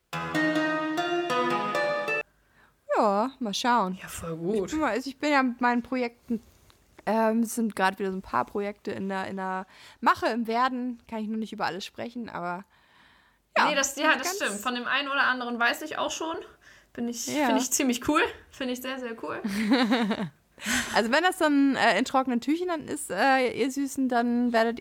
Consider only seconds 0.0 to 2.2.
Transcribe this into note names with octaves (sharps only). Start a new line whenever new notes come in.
E2
D#4
D#4
F4
B3
G#3
D5
A4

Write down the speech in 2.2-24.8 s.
So. Ja, mal schauen. Ja, voll Ich gut. bin, mal, also ich bin ja mit meinen Projekten, ähm, es sind gerade wieder so ein paar Projekte in der, in der Mache, im Werden. Kann ich nur nicht über alles sprechen, aber ja. nee, das, ja, das stimmt. Von dem einen oder anderen weiß ich auch schon. Bin ich, Ja. Finde ich ziemlich cool. Finde ich sehr, sehr cool. Also wenn das dann äh, in trockenen Tüchern dann ist, äh, ihr Süßen, dann werdet